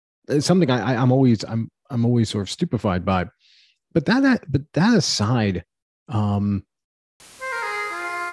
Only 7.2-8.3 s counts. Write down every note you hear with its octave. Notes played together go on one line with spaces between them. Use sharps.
C5
A#4
G#4
F4